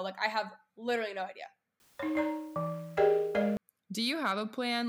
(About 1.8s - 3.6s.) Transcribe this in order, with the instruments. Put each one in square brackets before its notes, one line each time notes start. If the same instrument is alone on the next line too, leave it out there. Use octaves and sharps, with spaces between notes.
[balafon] D#4 C#5
D#4 D5 A#5
E3
G4 G#4 A#4 D5 D#5 G5
G#3 A#4 D5 D#5 F5